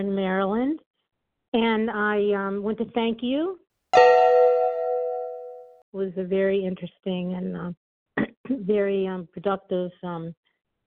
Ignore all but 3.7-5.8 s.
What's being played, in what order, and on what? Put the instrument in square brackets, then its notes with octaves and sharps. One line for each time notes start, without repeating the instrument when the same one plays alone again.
[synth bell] B4 E5 F#5